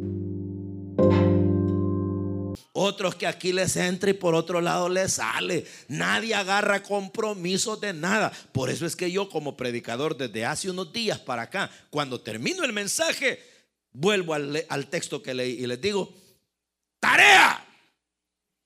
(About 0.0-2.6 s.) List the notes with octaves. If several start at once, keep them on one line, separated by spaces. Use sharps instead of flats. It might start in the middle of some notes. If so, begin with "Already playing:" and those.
Already playing: G2 F3
G2 F3 C5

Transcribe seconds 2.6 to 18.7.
Otros que aquí les entra y por otro lado les sale. Nadie agarra compromiso de nada. Por eso es que yo como predicador desde hace unos días para acá, cuando termino el mensaje, vuelvo al, al texto que leí y les digo, tarea.